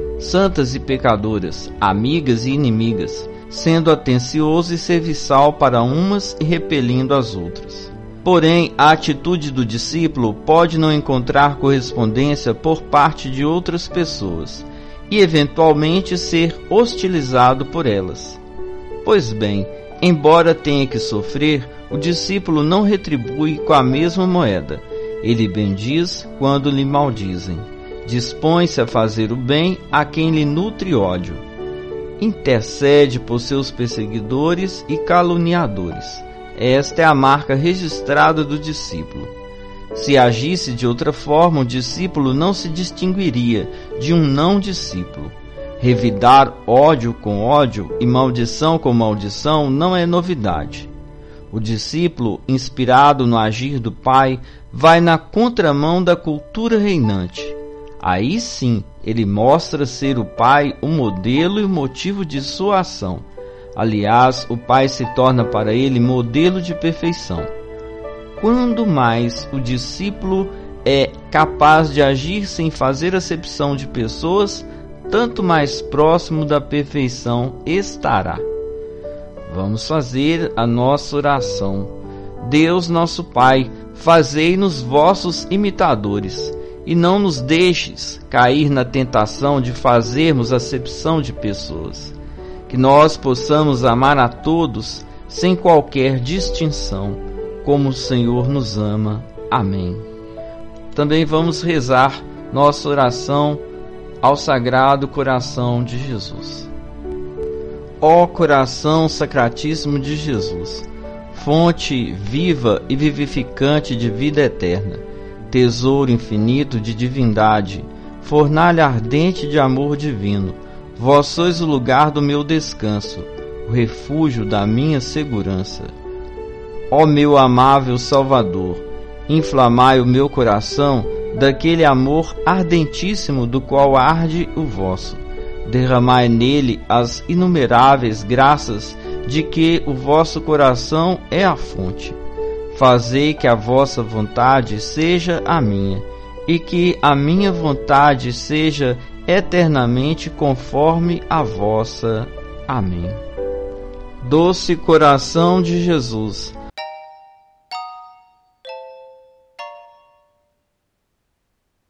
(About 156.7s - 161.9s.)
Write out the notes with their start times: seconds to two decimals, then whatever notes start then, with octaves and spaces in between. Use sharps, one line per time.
156.78 D#5 G5 A#5
157.71 F#5 A#5 D#6
158.65 C5 E5 A5
159.59 D5 F5 A#5 C#6